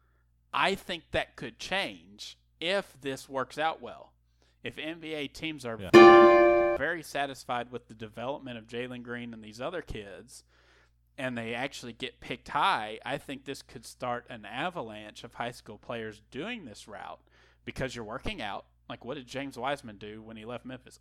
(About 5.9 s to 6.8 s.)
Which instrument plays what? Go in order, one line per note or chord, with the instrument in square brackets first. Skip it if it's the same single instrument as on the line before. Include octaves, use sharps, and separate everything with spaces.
[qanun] F4 D5 G5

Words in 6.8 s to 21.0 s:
very satisfied with the development of Jalen Green and these other kids, and they actually get picked high, I think this could start an avalanche of high school players doing this route because you're working out. Like, what did James Wiseman do when he left Memphis?